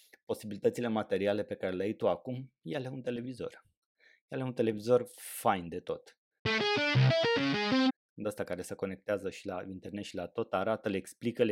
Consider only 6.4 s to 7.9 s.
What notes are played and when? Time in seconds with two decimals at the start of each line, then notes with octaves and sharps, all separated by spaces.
6.46 A3
6.61 G#4
6.77 D4
6.95 C2
7.10 E4
7.25 A#4
7.37 C#3
7.54 G#3
7.72 C4